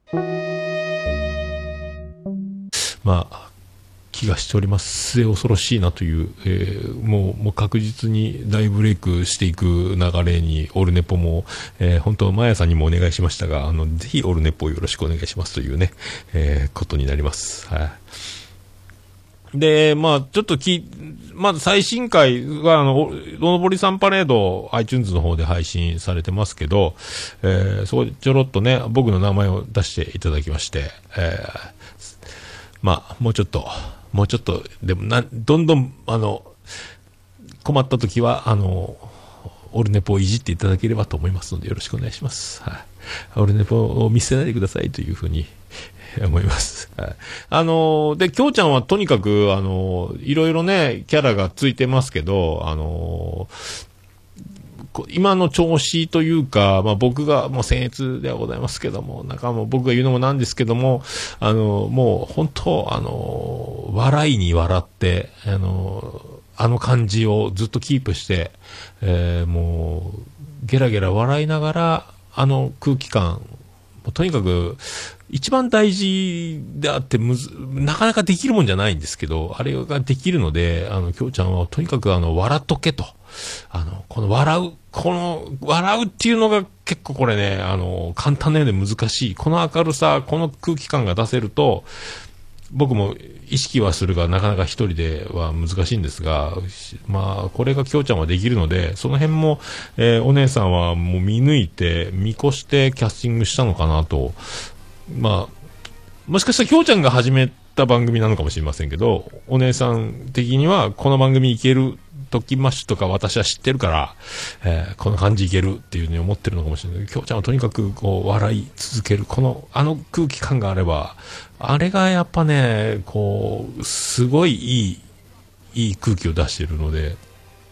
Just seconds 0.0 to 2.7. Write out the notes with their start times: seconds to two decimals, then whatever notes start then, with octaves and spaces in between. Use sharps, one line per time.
0.13 E3 F4 F#4 D#5
1.06 D2
2.26 G3